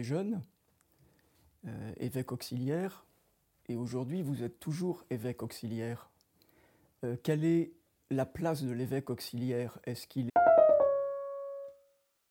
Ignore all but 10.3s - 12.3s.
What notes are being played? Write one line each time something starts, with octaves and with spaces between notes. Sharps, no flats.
F5
E5
D#5
D5
C#5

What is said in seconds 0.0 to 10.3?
jeune, évêque auxiliaire, et aujourd'hui vous êtes toujours évêque auxiliaire. quelle est la place de l'évêque auxiliaire? Est-ce qu'il